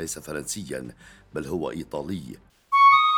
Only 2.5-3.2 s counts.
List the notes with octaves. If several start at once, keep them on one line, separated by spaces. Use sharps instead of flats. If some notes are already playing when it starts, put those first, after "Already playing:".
C#6
D#6